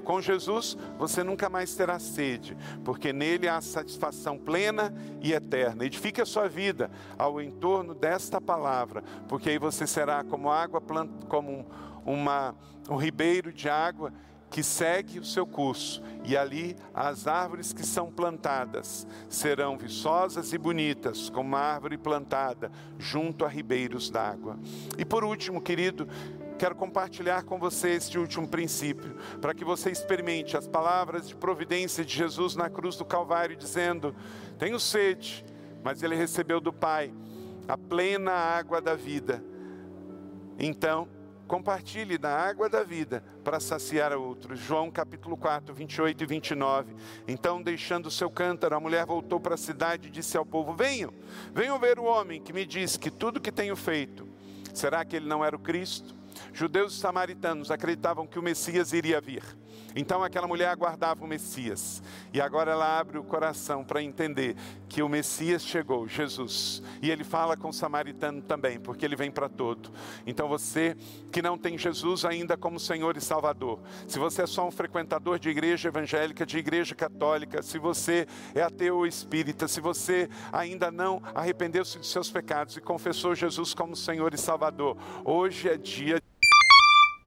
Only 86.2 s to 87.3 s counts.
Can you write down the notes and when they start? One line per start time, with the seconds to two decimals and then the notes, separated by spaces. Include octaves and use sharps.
86.43 D7
86.52 D6
86.61 C7
86.70 C#6
86.80 D6